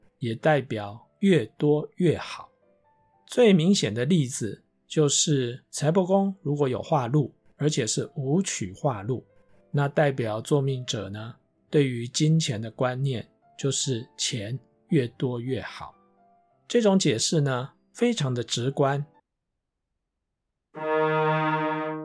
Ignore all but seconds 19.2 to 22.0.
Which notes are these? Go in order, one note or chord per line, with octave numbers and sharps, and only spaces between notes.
D#3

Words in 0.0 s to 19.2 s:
也代表越多越好。最明显的例子就是财帛宫如果有化禄，而且是武曲化禄，那代表作命者呢，对于金钱的观念就是钱越多越好。这种解释呢，非常的直观，